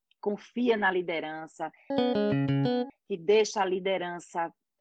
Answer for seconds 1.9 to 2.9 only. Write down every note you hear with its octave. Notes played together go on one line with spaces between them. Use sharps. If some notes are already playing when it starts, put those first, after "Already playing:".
Already playing: C#4
B3
G#3
C#3
C#3
B3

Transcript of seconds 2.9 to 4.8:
que deixa a liderança